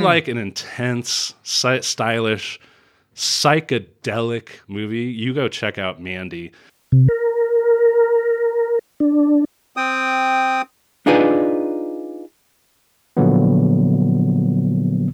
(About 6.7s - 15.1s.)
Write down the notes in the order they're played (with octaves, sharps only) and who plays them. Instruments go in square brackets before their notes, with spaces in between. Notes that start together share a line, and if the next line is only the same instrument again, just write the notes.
[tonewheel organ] C3
A#4
D4
[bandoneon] C4 G5 D#6
[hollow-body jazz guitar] D4 D#4 F4 G#4 B4 D5
[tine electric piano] A#2 D3 F3 F#3 A#3 B3